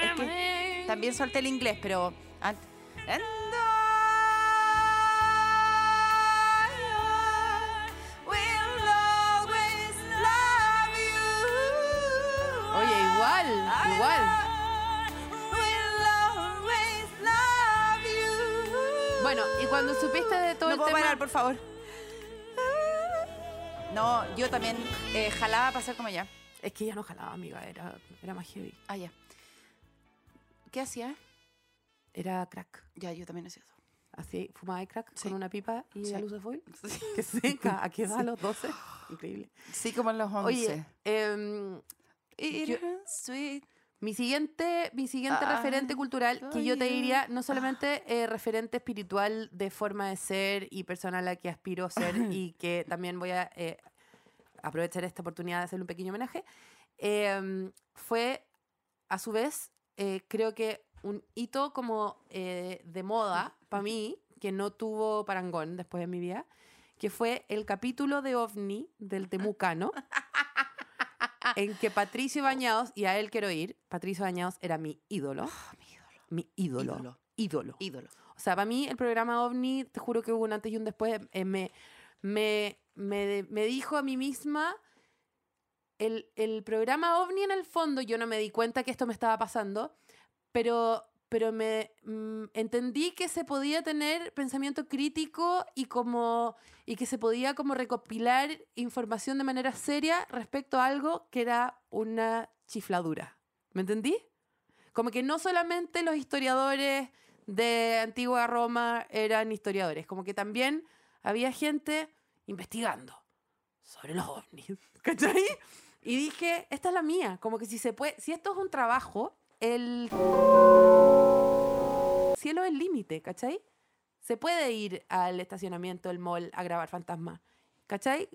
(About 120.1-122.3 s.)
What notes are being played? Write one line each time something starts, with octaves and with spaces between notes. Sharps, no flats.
A2 F#3 G4
C5
B4
A4
C#3 F3
B2 F#3 G#4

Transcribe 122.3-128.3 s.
cielo es el límite, ¿cachai? Se puede ir al estacionamiento del mall a grabar fantasmas, ¿cachai?